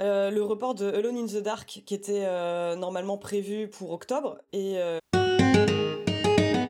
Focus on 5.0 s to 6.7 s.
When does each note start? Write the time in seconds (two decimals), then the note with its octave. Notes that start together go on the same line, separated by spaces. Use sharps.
5.13 F#4
5.39 C4
5.54 G#3
5.68 D#3
6.07 D#4
6.24 G#4
6.38 D#4
6.54 B3